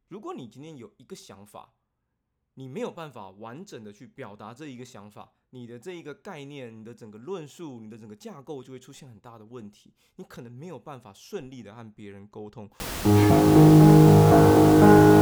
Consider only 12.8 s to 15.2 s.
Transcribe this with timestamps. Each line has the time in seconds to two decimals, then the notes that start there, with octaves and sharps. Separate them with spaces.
13.05 G#2
13.30 G#1
13.56 D#3
13.81 G#3
14.06 G#2
14.31 G#1
14.56 D#3
14.82 G#3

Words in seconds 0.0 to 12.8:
如果你今天有一个想法，你没有办法完整的去表达这一个想法，你的这一个概念，你的整个论述，你的整个架构就会出现很大的问题。你可能没有办法顺利的和别人沟通。